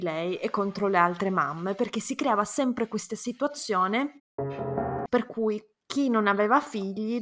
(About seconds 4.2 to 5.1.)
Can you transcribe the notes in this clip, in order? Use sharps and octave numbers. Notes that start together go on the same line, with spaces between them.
C#3
F1
D#2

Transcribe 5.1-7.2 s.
per cui chi non aveva figli